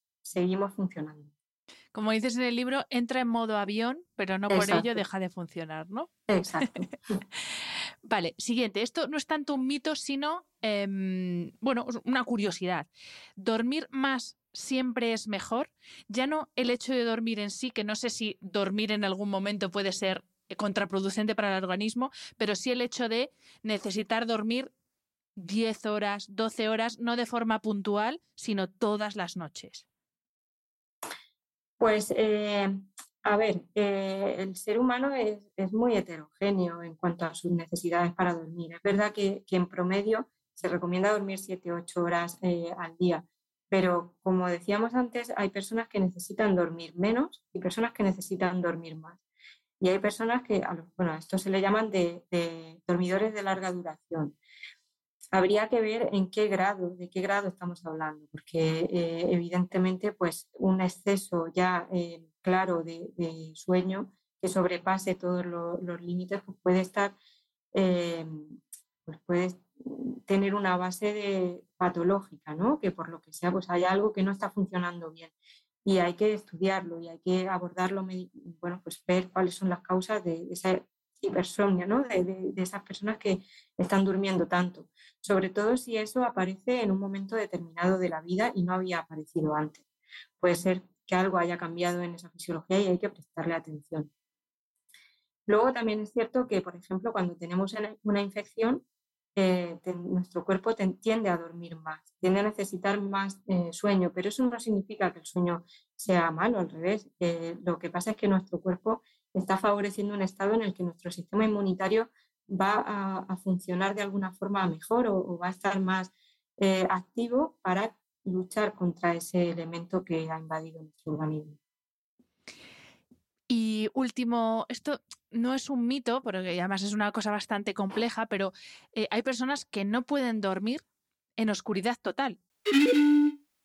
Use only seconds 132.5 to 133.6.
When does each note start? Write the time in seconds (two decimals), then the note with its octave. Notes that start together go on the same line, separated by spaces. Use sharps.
132.66 G#4
132.73 C#4
132.80 D4
132.87 B4
132.94 D4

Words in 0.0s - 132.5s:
seguimos funcionando. Como dices en el libro, entra en modo avión, pero no por ello deja de funcionar, ¿no? Exacto. vale, siguiente. Esto no es tanto un mito, sino, em, bueno, una curiosidad. ¿Dormir más siempre es mejor? Ya no el hecho de dormir en sí, que no sé si dormir en algún momento puede ser contraproducente para el organismo, pero sí el hecho de necesitar dormir 10 horas, 12 horas, no de forma puntual, sino todas las noches. Pues, eh, a ver, eh, el ser humano es, muy heterogéneo en cuanto a sus necesidades para dormir. Es verdad que, en promedio se recomienda dormir 7-8 horas eh, al día, pero como decíamos antes, hay personas que necesitan dormir menos y personas que necesitan dormir más. Y hay personas que, bueno, a esto se le llaman de dormidores de larga duración habría que ver en qué grado, de qué grado estamos hablando, porque eh, evidentemente pues un exceso ya eh, claro de, sueño que sobrepase todos los límites pues puede estar, eh, pues puede tener una base patológica, ¿no? Que por lo que sea pues hay algo que no está funcionando bien y hay que estudiarlo y hay que abordarlo, bueno, pues ver cuáles son las causas de, esa hipersomnia, ¿no? de esas personas que están durmiendo tanto sobre todo si eso aparece en un momento determinado de la vida y no había aparecido antes. Puede ser que algo haya cambiado en esa fisiología y hay que prestarle atención. Luego también es cierto que, por ejemplo, cuando tenemos una infección, nuestro cuerpo tiende a dormir más, tiende a necesitar más eh, sueño, pero eso no significa que el sueño sea malo, al revés. Eh, lo que pasa es que nuestro cuerpo está favoreciendo un estado en el que nuestro sistema inmunitario va a, funcionar de alguna forma mejor o, va a estar más eh, activo para luchar contra ese elemento que ha invadido nuestro organismo. Y último, esto no es un mito, porque además es una cosa bastante compleja, pero eh, hay personas que no pueden dormir en oscuridad total.